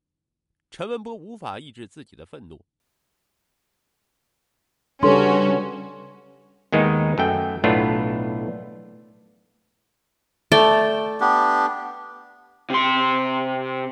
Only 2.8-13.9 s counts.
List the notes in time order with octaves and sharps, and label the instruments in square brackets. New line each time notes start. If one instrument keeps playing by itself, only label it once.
[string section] C#3 C#4 F#4 [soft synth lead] G3 [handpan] D4 A4 B4 [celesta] C6
[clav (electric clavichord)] D#2 D#3 G#3 B3 D#4
F#2 A3 G5
B1 A2 A3 B3 D4 F4
[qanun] A3 D5 G5
[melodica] B3 D4 G4
[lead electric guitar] C3 C6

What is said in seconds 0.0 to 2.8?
陈文波无法抑制自己的愤怒，